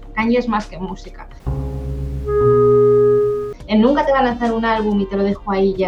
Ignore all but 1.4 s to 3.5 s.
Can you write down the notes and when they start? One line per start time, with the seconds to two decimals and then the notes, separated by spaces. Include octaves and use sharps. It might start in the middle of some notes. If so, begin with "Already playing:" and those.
1.46 C2 C#3
2.26 G#4
2.41 B2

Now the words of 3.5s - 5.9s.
Él nunca te va a lanzar un álbum y te lo dejo ahí y ya